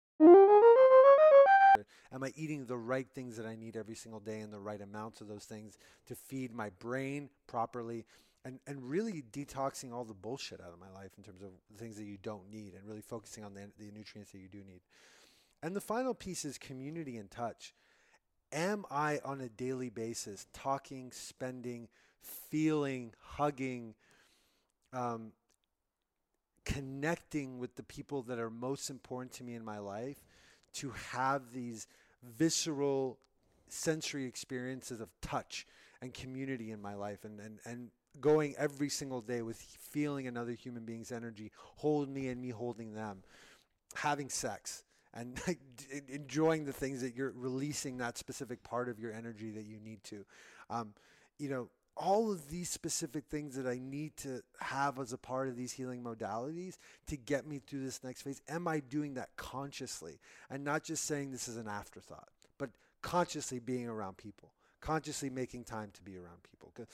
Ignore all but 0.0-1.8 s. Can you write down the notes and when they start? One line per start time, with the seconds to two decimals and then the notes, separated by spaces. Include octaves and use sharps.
0.20 D#4
0.27 F4
0.34 G4
0.48 G#4
0.62 A#4
0.76 C5
0.90 C5
1.04 C#5
1.18 D#5
1.31 C#5
1.46 G5
1.60 G5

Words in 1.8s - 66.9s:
Or am I eating the right things that I need every single day and the right amounts of those things to feed my brain properly? And, and really detoxing all the bullshit out of my life in terms of the things that you don't need and really focusing on the, the nutrients that you do need. And the final piece is community and touch. Am I on a daily basis talking, spending, feeling, hugging, um, connecting with the people that are most important to me in my life to have these visceral sensory experiences of touch and community in my life and, and, and going every single day with feeling another human being's energy hold me and me holding them having sex and like, enjoying the things that you're releasing that specific part of your energy that you need to um, you know all of these specific things that I need to have as a part of these healing modalities to get me through this next phase. Am I doing that consciously and not just saying this is an afterthought, but consciously being around people? Consciously making time to be around people